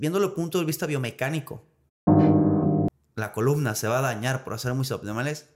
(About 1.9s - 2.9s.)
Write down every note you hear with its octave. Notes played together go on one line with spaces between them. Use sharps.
G#1 G2 D#3
G#1 G2 D#3